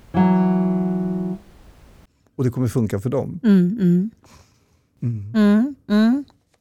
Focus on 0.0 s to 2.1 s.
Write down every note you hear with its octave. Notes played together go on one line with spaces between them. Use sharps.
E3 F#3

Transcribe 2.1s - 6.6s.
Och det kommer funka för dem. Mm, mm. Mm. Mm, mm.